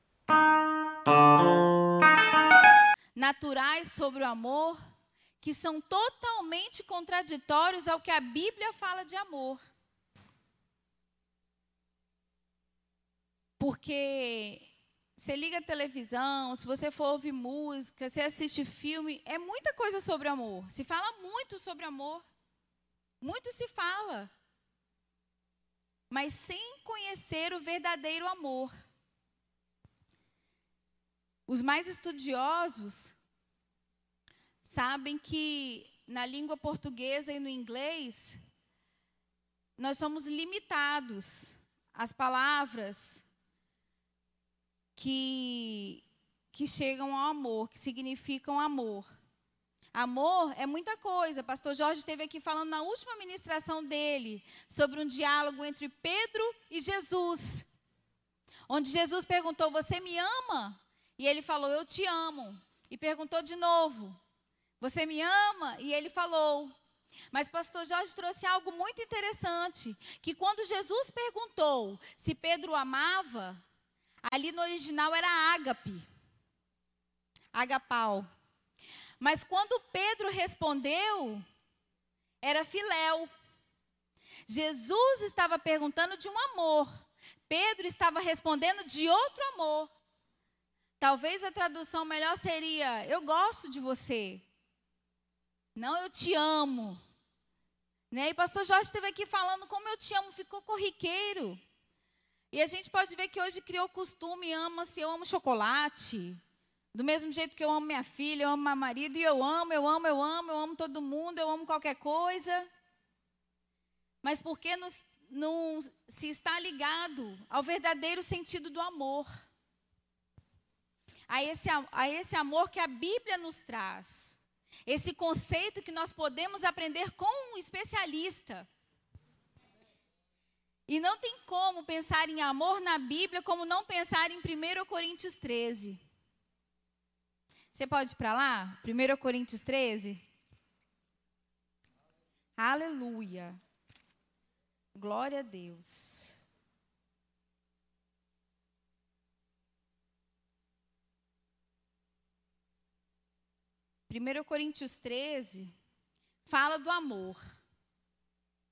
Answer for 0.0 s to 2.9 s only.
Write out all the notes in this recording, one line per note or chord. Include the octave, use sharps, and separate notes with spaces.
D#4
D3
F3
D#4
A4
D#4
F#5
G#5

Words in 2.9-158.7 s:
naturais sobre o amor que são totalmente contraditórios ao que a Bíblia fala de amor. Porque você liga a televisão, se você for ouvir música, você assiste filme, é muita coisa sobre amor. Se fala muito sobre amor. Muito se fala. Mas sem conhecer o verdadeiro amor. Os mais estudiosos sabem que na língua portuguesa e no inglês, nós somos limitados às palavras que, que chegam ao amor, que significam amor. Amor é muita coisa. Pastor Jorge esteve aqui falando na última ministração dele sobre um diálogo entre Pedro e Jesus. Onde Jesus perguntou: Você me ama? E ele falou: Eu te amo. E perguntou de novo: Você me ama? E ele falou: mas pastor Jorge trouxe algo muito interessante, que quando Jesus perguntou se Pedro amava, ali no original era ágape, agapau. Mas quando Pedro respondeu, era filéu. Jesus estava perguntando de um amor. Pedro estava respondendo de outro amor. Talvez a tradução melhor seria: Eu gosto de você. Não, eu te amo. Né? E pastor Jorge esteve aqui falando como eu te amo, ficou corriqueiro. E a gente pode ver que hoje criou costume, ama-se, eu amo chocolate. Do mesmo jeito que eu amo minha filha, eu amo meu marido, e eu amo, eu amo, eu amo, eu amo todo mundo, eu amo qualquer coisa. Mas porque não, não se está ligado ao verdadeiro sentido do amor. A esse, a esse amor que a Bíblia nos traz. Esse conceito que nós podemos aprender com um especialista. E não tem como pensar em amor na Bíblia como não pensar em 1 Coríntios 13. Você pode ir para lá? 1 Coríntios 13? Aleluia. Glória a Deus. 1 Coríntios 13 fala do amor.